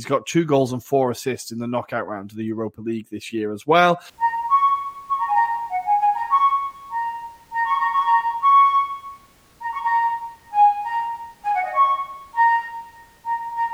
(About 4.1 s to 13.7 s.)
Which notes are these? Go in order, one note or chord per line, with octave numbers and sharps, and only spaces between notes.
A#5
C#6
C#6
A#5
G#5
A#5
F#5
G#5
G#5
A#5
C#6
A#5
A#5
C#6
A#5
C#6
A#5
C#6
A#5
C#6
A#5
G#5
A#5
G#5
F#5
D#5
C#6
A#5
A#5
A#5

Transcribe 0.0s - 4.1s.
he's got two goals and four assists in the knockout round of the Europa League this year as well.